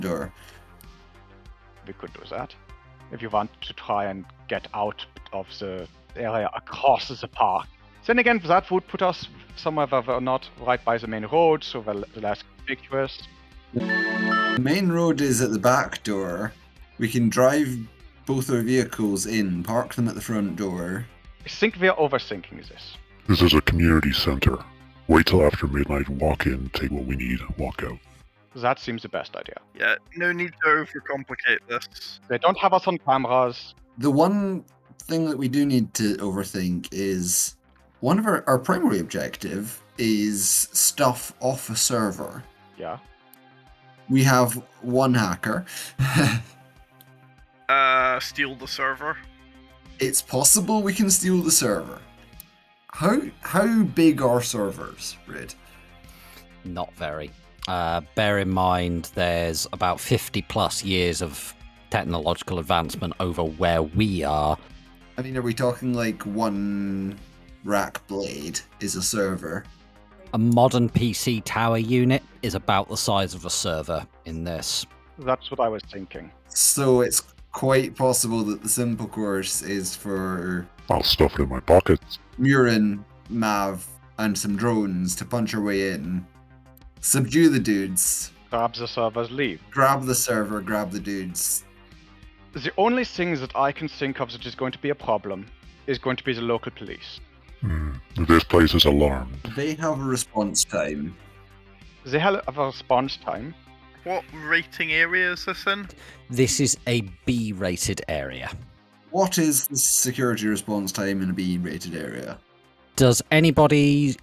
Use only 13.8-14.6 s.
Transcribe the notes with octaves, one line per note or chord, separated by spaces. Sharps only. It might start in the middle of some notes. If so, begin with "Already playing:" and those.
Already playing: F#3 A3 E4 A4 C#5
A6
E6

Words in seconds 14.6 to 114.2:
main road is at the back door. We can drive both our vehicles in, park them at the front door. I think we're overthinking this. This is a community center. Wait till after midnight, walk in, take what we need, walk out. That seems the best idea. Yeah, no need to overcomplicate this. They don't have us on cameras. The one thing that we do need to overthink is one of our, our primary objective is stuff off a server. Yeah. We have one hacker. Uh, steal the server. it's possible we can steal the server. How how big are servers, Rid? Not very. Uh, bear in mind, there's about 50 plus years of technological advancement over where we are. I mean, are we talking like one rack blade is a server? A modern PC tower unit is about the size of a server in this. That's what I was thinking. So it's quite possible that the simple course is for I'll stuff it in my pockets. Murin, Mav, and some drones to punch our way in, subdue the dudes, Grab the servers, leave. grab the server, grab the dudes. The only thing that I can think of that is going to be a problem is going to be the local police. Hmm. This place is alarmed. They have a response time. They have a response time. What rating area is this in? This is a B rated area. What is the security response time in a B rated area? Does anybody